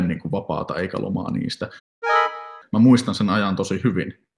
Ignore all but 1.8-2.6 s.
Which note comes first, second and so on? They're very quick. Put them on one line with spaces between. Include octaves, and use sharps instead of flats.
A#4 G#5 D#5 A4 B5